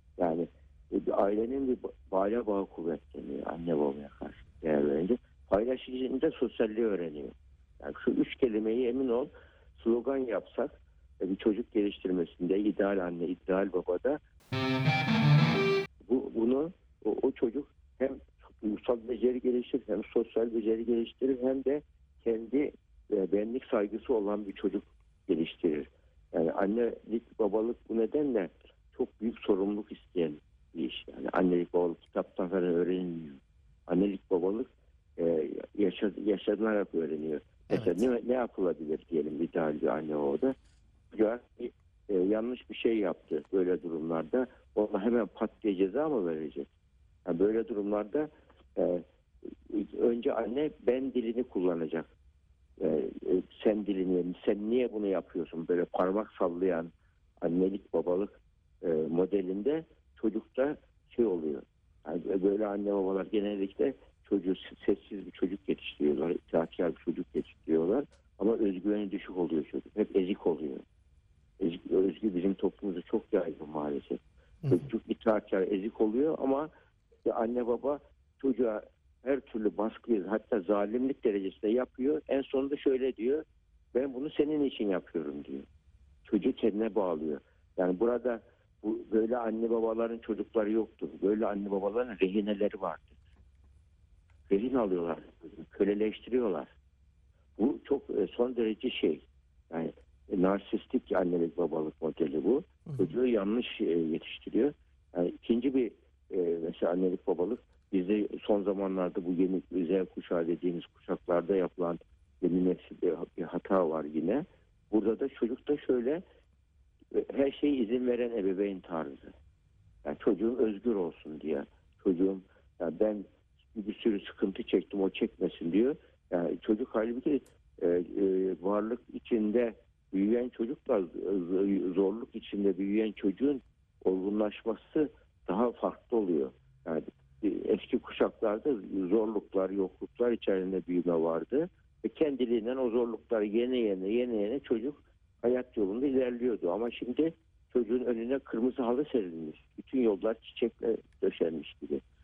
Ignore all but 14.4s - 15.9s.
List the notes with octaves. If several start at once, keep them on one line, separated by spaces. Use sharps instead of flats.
C3
D#3 G5
A3 A#3
D3
E3 A#3
G4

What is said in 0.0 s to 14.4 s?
Yani e, ailenin bir aile bağı kuvvetleniyor anne babaya karşı değer verince. Paylaşıcında sosyalliği öğreniyor. Yani şu üç kelimeyi emin ol slogan yapsak e, bir çocuk geliştirmesinde ideal anne, ideal babada